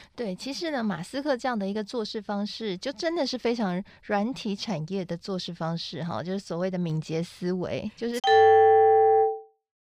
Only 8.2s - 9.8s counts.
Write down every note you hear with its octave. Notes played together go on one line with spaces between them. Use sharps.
A4 G5